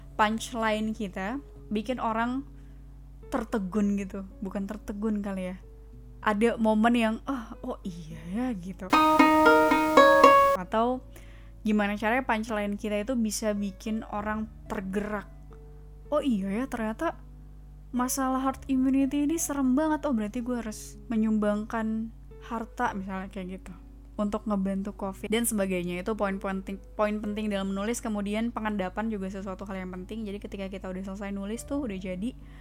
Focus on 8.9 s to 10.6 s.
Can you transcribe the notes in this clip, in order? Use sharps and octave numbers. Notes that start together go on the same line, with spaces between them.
D#4 D#6
D#4
A#4
D#4
C#5
C#5